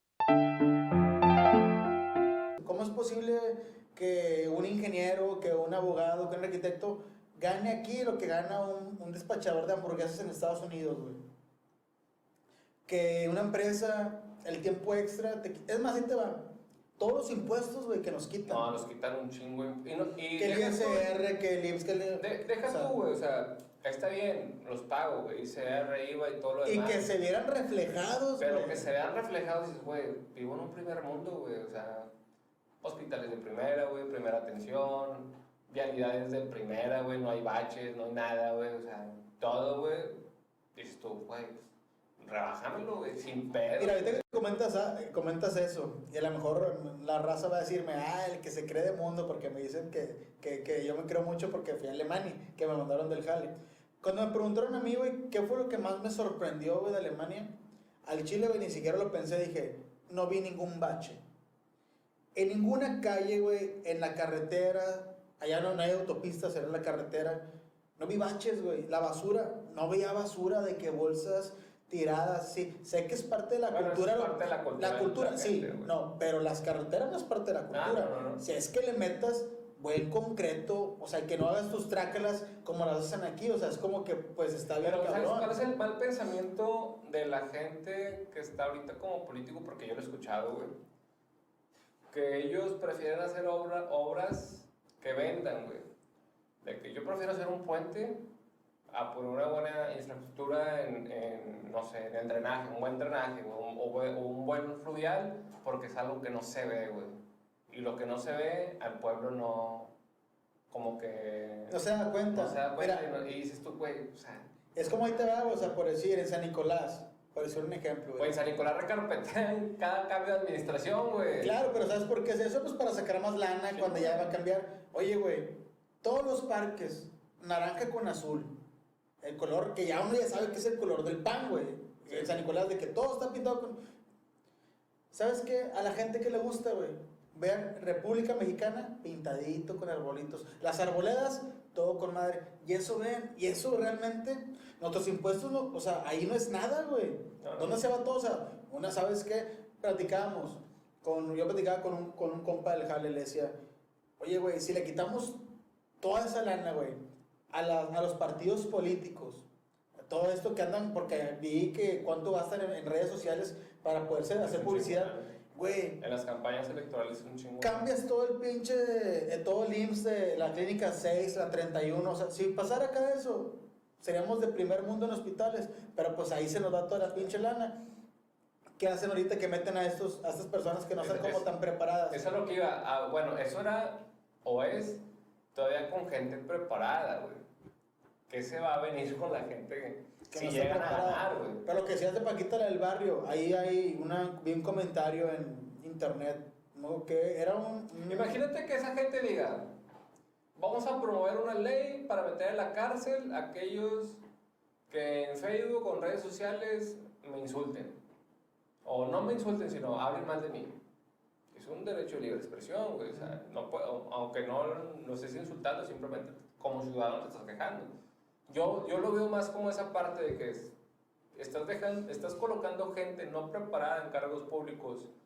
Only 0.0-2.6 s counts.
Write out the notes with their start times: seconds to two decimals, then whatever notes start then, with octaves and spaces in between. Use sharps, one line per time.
0.20 A5
0.28 D3 E5 G5
0.60 D3
0.91 F2
1.22 F2 A5
1.30 G5
1.37 F5
1.45 E5 G5
1.53 A3
1.84 F4
2.15 F4